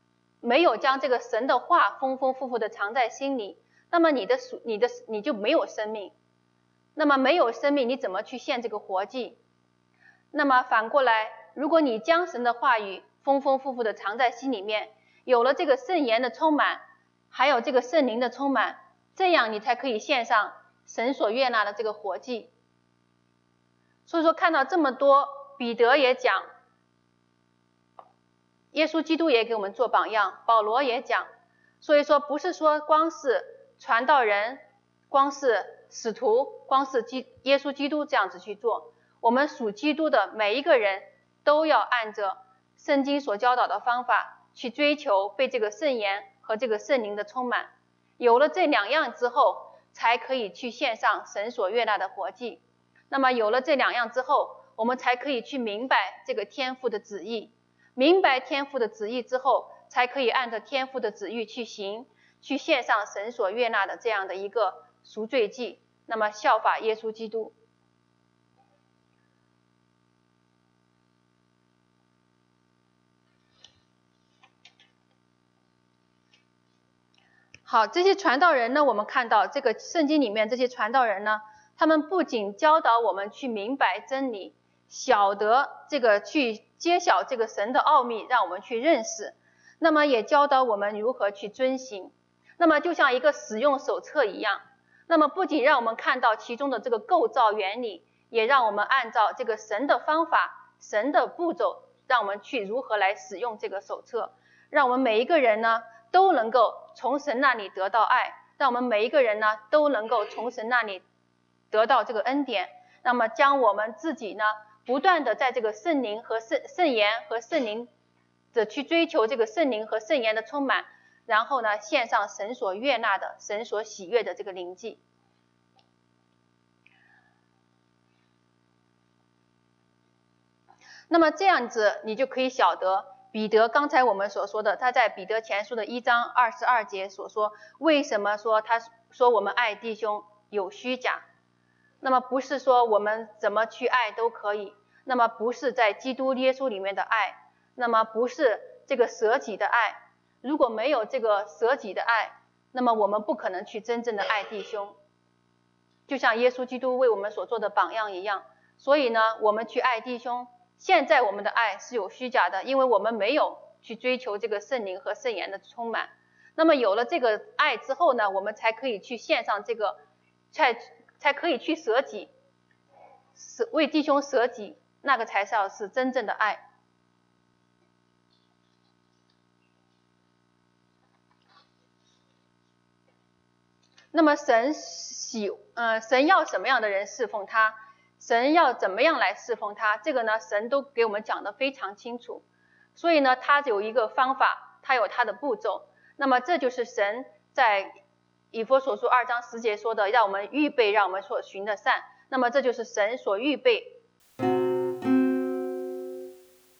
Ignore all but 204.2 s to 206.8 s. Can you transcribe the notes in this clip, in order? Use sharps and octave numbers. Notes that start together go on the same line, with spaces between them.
C3 F#4
C4 F#4